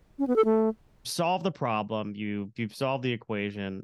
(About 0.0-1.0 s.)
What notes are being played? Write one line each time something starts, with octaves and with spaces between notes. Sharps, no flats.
C#4
B3
A4
A3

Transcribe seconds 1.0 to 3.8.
solve the problem you you've solved the equation